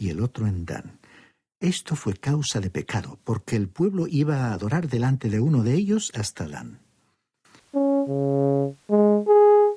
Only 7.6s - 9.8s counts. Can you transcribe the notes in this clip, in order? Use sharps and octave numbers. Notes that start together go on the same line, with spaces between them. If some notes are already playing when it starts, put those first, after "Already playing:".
C#4
C#3
G#3
G#4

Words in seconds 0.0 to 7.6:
y el otro en Dan. Esto fue causa de pecado, porque el pueblo iba a adorar delante de uno de ellos hasta Dan.